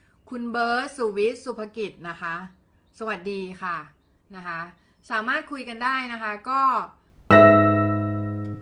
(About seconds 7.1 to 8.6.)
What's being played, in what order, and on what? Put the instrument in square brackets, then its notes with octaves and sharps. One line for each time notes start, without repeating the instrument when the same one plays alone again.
[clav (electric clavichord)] G#2 [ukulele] B4 E5 [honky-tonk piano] E6 A#6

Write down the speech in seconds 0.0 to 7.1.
คุณเบิร์ตสุวิทย์สุภกิจนะคะสวัสดีค่ะนะคะสามารถคุยกันได้นะคะ ก็